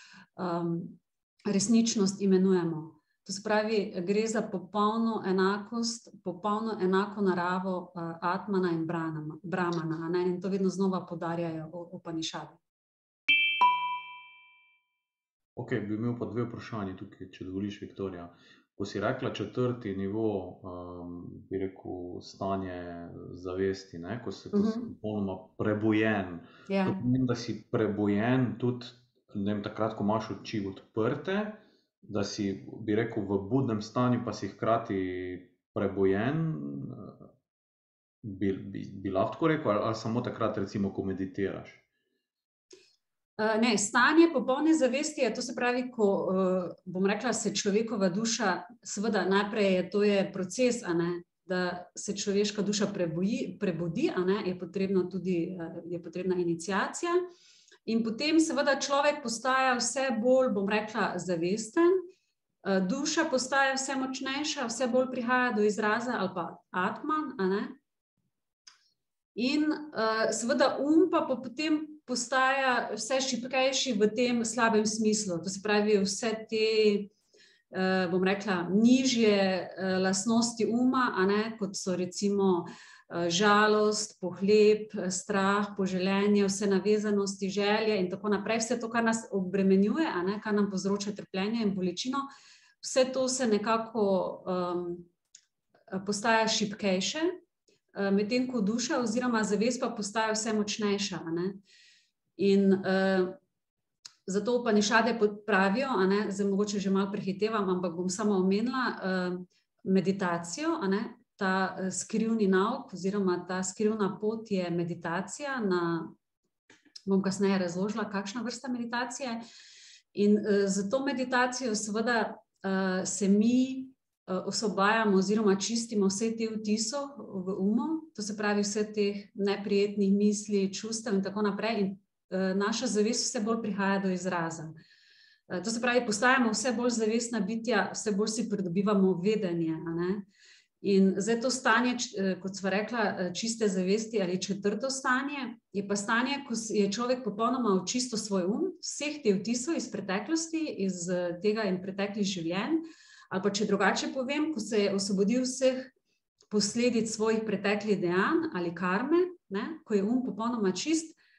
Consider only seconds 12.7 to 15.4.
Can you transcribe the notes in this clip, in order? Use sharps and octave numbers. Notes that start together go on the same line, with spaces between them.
D7 E7 G7
B5